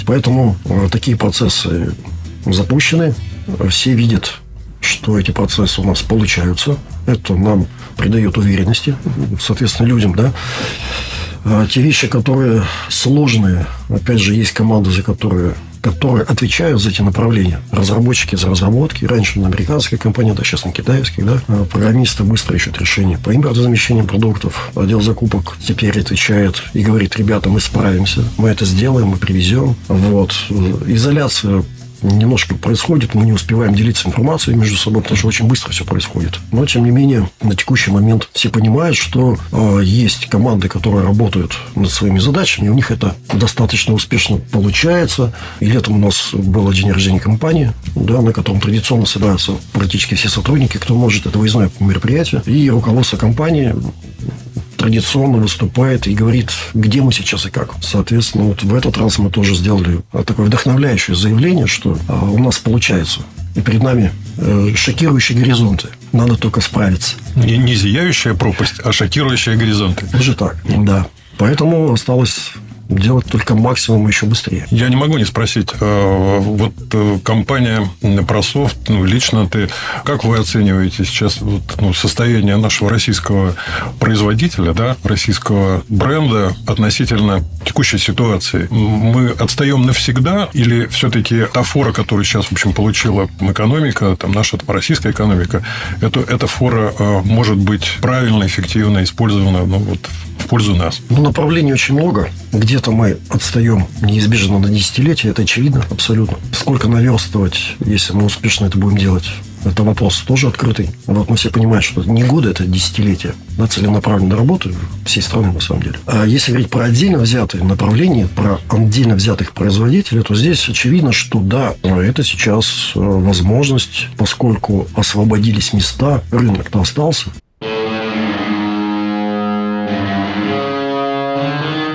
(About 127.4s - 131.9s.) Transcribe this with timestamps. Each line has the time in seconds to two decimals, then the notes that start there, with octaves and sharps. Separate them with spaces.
127.63 A2
127.86 A2
128.01 A2
128.12 G#2
128.26 G2
128.37 G#2
129.87 G2
130.05 G2
130.24 G#2
130.42 C#3
131.36 D3
131.61 D#3